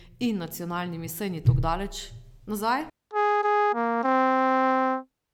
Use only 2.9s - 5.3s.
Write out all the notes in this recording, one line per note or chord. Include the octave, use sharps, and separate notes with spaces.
G#4
G#4
A#3
C4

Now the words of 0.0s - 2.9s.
in nacionalnimi, sej ni tako daleč nazaj.